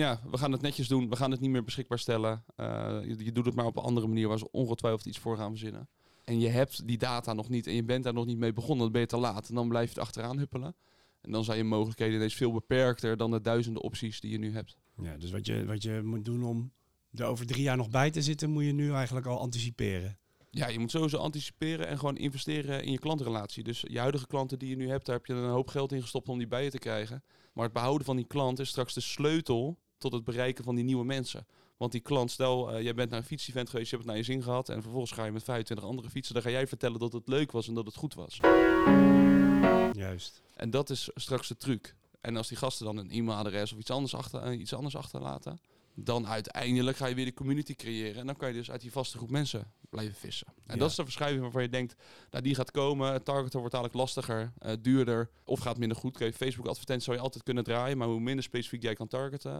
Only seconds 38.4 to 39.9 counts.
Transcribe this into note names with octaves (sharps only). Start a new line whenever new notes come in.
E4 F#4 A#4 B4 C#5 B5
C#3 G3 C#4
F#3 A#3 E5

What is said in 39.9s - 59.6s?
Juist. En dat is straks de truc. En als die gasten dan een e-mailadres of iets anders, achter, uh, iets anders achterlaten, dan uiteindelijk ga je weer de community creëren. En dan kan je dus uit die vaste groep mensen blijven vissen. En Ja. dat is de verschuiving waarvan je denkt, nou, die gaat komen. Het targeten wordt eigenlijk lastiger, eh, duurder of gaat minder goed. Kijk, Facebook advertenties zou je altijd kunnen draaien, maar hoe minder specifiek jij kan targeten,